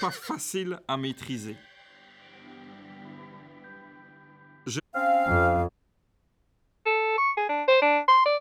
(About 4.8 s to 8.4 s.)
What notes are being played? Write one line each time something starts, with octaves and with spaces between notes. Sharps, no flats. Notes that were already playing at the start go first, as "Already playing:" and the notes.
C4 C#4 F5
F2
A4
C#6
G#4
D4
C5
D4
C6
D5